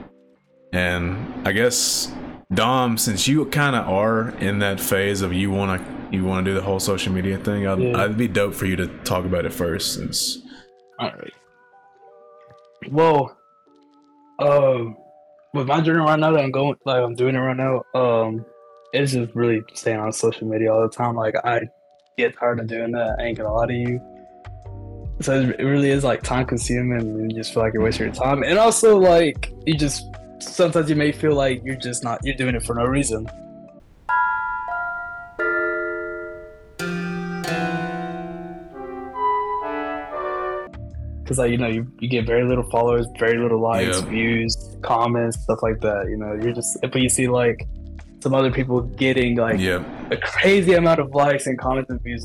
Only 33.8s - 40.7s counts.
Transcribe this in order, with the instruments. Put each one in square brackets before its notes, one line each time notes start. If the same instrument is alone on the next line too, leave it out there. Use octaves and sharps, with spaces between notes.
[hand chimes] A5 B5 F6 G#6
F5 F6
F4 A4 D#5 F6 A6 B6
[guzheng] F3 [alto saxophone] G4
[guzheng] E3 F3 [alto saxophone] F#5
[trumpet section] C4 F#4 G4
G#4 B5
D4 A4 E5 F#5 G#5
F#4 A#4 C5 D5